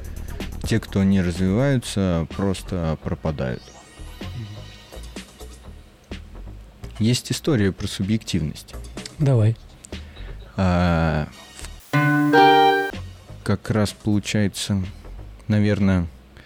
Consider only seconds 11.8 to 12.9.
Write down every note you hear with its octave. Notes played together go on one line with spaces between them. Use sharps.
D3
G4 A#4 G5